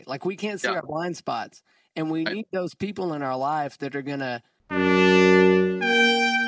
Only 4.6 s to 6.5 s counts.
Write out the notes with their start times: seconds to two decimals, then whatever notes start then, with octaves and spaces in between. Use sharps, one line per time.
4.71 F#2 D4
5.82 A#3 G5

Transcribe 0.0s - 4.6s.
Like we can't see Yeah. our blind spots. And we Right. need those people in our life that are going to